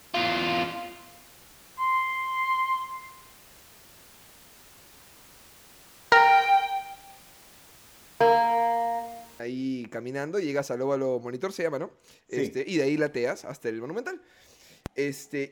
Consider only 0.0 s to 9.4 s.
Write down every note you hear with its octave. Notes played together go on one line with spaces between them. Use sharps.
E2 F4
C6
A#4 G5
A#3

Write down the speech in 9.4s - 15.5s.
ahí caminando, llegas al óvalo monitor, se llama, ¿no? Sí. Este, y de ahí lateas hasta el monumental. Este,